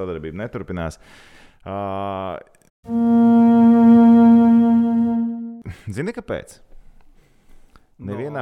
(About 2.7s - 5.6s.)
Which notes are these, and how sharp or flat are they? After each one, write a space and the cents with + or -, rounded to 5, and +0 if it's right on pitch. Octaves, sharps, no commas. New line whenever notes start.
A#3 -5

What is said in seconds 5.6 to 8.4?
Zini, kāpēc? Nevienā